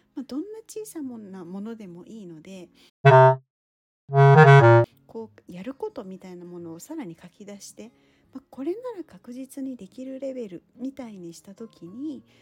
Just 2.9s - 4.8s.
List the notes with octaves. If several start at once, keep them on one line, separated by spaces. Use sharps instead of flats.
C#3
C3
C#3
D#3
C#3
A#2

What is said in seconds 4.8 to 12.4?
こうやることみたいなものをさらに書き出してまあ、これなら確実にできるレベルみたいにした時に、